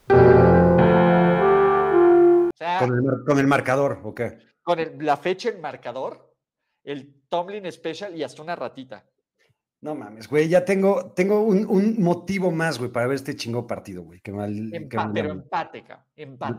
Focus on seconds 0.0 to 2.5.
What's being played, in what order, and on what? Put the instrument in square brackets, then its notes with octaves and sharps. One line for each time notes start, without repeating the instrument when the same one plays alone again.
[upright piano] F1 G4 [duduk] B2
[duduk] F3
[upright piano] D2
[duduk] G4
F4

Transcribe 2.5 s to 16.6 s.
O sea, ¿Con, el, ¿Con el, marcador o qué? Con el, la fecha, el marcador, el Tomlin Special y hasta una ratita. No mames, güey, ya tengo, tengo un, un, motivo más, güey, para ver este chingo partido, güey. Que mal, empate, que mal, pero empate, ca, empate.